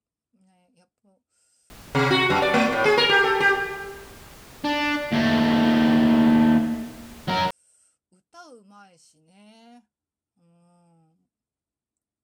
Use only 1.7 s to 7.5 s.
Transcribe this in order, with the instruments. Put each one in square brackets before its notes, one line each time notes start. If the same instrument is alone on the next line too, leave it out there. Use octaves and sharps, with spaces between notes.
[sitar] C3
F#4
F#2
D5
A3
A2
G#4
A#4
G4
A4
G4
[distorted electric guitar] D4
D#2 A3
F#3 A#4